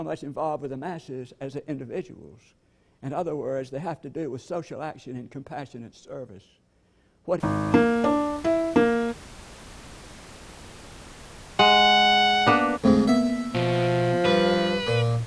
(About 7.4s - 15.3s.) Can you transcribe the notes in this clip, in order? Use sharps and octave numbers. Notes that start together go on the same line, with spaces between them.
G#1
A#3
D4
E4
A#3
G#3 F#5
A#3 B3 D4
F2 G#2 D3 A3 C4
A#3 B3 E5
B2 F3
G2 B4
A#2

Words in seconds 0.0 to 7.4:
much involved with the masses as the individuals. In other words, they have to do with social action and compassionate service. What